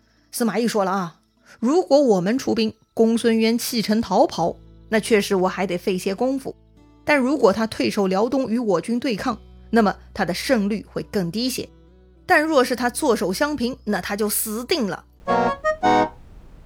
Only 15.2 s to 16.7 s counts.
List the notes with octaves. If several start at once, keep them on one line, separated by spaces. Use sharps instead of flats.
B2 F#3 A#3 C#5
C#5
D#5
B2 G#3 D#4 F#5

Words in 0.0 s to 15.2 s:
司马懿说了啊，如果我们出兵，公孙渊弃城逃跑，那确实我还得费些功夫。但如果他退守辽东与我军对抗，那么他的胜率会更低些。但若是他坐守襄平，那他就死定了，